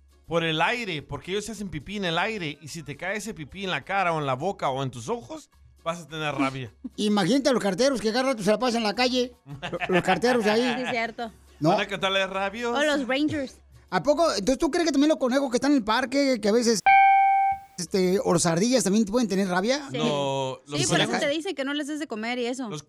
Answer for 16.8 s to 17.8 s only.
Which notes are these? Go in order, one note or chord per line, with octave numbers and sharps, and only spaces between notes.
G5 C#7